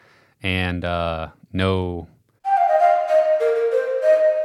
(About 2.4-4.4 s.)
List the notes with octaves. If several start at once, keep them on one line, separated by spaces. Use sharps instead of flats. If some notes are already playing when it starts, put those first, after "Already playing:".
G5
F5
D#5
F5
D#5
A#4
A#4
C5
D#5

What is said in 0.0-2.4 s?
And uh, no,